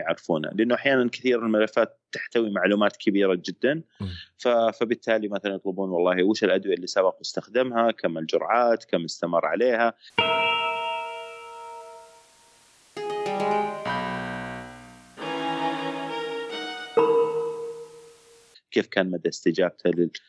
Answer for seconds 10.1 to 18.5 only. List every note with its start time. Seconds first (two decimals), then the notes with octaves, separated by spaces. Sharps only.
10.19 A#4 E5
12.97 G#4
13.10 D#5
13.26 G3
13.40 G#3
13.51 G5
13.85 B1 B5 G6
15.19 D#3 E3 C#4 G#5 A#5
16.10 A#4
16.51 D#4 F#5
16.97 A#4 A#5 B5